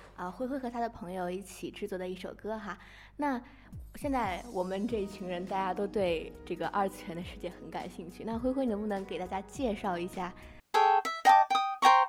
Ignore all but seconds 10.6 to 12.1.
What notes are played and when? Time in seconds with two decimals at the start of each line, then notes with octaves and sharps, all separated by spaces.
10.74 G#4 A4 C#5 G5
11.05 E5
11.25 D#5 G5 A5 D6
11.50 G5 D#6
11.82 C5 G5 A#5 C#6